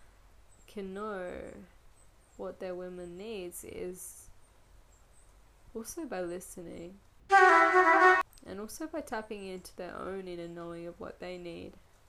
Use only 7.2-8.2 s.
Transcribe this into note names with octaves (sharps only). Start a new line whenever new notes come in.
G4
F#4
E4
F#4
E4
G4
F#4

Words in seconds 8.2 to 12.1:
and also by tapping into their own inner knowing of what they need.